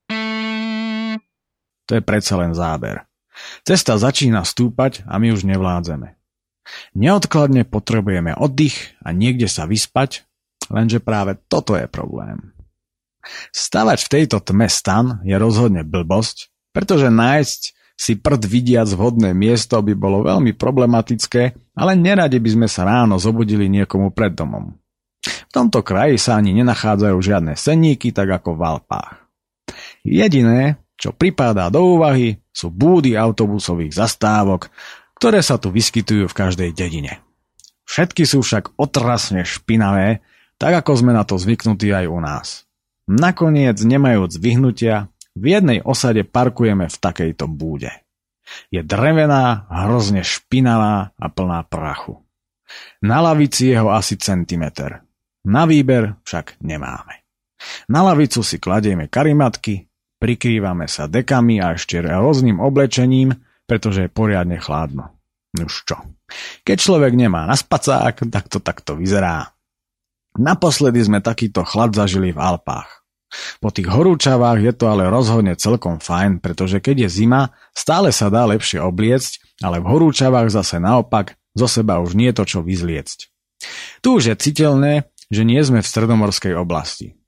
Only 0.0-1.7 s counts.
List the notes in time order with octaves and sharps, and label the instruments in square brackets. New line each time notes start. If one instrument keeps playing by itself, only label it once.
[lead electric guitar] A3